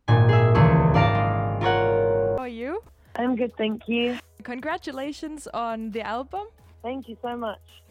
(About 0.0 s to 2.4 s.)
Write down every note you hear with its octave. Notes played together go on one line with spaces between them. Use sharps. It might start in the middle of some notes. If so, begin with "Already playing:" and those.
G#1 A#2 G#5
G#4 E5
D#1 C#2 E3 A3 G#4 C#6
G#1 D5 F5 A5 A#6 D7
G#3
F4 A#4 C#5 F#5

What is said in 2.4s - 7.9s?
are you? I'm good, thank you. Congratulations on the album. Thank you so much.